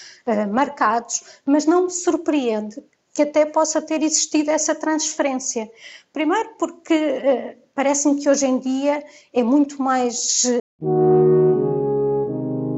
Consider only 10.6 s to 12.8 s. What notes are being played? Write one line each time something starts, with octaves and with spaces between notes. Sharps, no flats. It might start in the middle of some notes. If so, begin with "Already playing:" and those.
D#2 D#3 A#3 D#4 F#4
C#2 C#3 G#3 C#4 G#4
C3 D#3 G#3 D#4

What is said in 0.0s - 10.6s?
eh, marcados, mas não me surpreende que até possa ter existido essa transferência. Primeiro porque eh, Parece-me que hoje em dia é muito mais